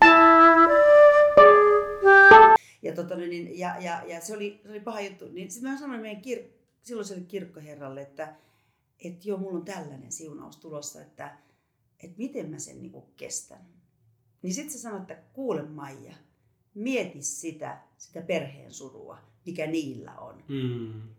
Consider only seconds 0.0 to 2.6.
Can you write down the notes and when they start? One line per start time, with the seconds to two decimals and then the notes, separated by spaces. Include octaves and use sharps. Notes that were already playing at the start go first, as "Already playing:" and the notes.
0.02 E4 A5
0.68 D5
1.37 G#4 D5
2.02 G4
2.31 A4